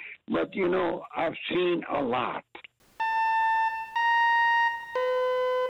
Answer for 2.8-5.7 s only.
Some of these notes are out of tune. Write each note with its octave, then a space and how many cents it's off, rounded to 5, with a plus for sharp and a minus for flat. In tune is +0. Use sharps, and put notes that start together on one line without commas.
A5 +25
A#5 +0
B4 +45